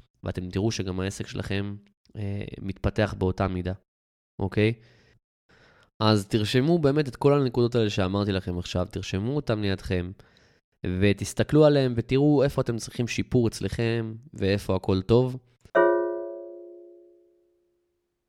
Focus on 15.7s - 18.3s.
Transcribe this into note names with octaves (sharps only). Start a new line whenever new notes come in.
F4 G#4 C5 C#5 E5